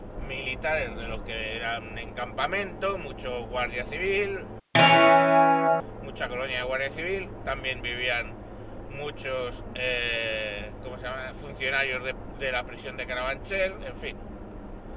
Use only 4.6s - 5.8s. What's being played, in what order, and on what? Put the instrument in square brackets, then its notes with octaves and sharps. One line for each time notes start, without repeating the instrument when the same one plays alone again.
[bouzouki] E3 C#4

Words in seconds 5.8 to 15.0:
mucha colonia de guardia civil, también vivían muchos eh, ¿cómo se llama? funcionarios de, de la prisión de Carabanchel, en fin.